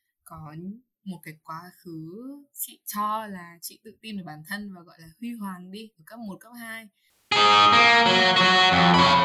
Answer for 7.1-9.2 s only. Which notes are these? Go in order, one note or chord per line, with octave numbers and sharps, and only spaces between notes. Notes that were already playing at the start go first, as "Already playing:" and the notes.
D#4 G#4
A#3
F#3
F#3 F#4
F2
C#5 B5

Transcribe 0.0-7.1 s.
có một cái quá khứ chị cho là chị tự tin về bản thân và gọi là huy hoàng đi ở cấp 1, cấp 2